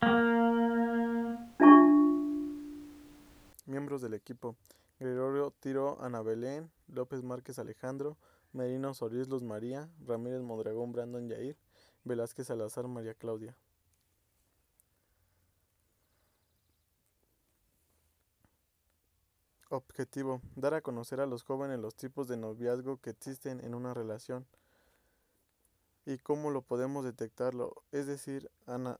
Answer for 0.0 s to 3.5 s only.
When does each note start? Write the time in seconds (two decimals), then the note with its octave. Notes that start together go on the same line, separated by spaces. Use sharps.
0.03 A#3
1.60 D4 F4 E5 A5 C#6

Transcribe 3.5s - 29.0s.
Miembros del equipo. Gregorio Tiro Ana Belén, López Márquez Alejandro, Merino Solís Luz María, Ramírez Mondragón Brandon Yair, Velázquez Salazar María Claudia. Objetivo: dar a conocer a los jóvenes los tipos de noviazgo que existen en una relación y cómo lo podemos detectarlo, es decir,